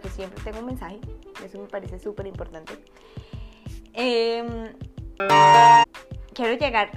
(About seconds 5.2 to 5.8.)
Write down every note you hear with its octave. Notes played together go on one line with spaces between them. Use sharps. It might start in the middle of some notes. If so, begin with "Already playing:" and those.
Already playing: G3
D3 A#5
A#3